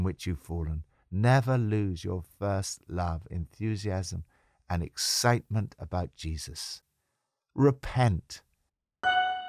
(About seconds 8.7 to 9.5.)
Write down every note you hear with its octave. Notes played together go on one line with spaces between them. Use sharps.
F#5 F#6